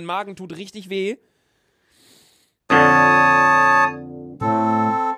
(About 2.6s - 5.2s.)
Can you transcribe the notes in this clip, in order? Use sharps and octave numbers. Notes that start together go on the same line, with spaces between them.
F2 A#2 D3 C#5 A5 D#6
A2 C4 A4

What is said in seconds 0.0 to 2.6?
Magen tut richtig weh.